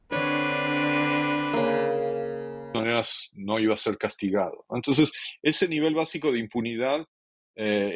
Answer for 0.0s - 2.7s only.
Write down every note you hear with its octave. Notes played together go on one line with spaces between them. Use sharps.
D3 C4 D4 B4 C#5
C#3 A#3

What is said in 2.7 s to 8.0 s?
maneras no iba a ser castigado. Entonces, ese nivel básico de impunidad eh,